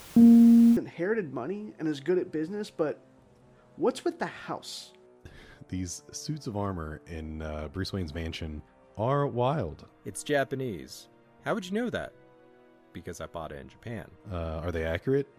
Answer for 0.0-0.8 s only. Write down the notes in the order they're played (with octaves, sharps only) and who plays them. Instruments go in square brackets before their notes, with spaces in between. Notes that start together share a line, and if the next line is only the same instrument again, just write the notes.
[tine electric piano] A#3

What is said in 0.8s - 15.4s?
inherited money and is good at business, but what's with the house? These suits of armor in uh, Bruce Wayne's mansion are wild. It's Japanese. How would you know that? Because I bought it in Japan. Uh, are they accurate?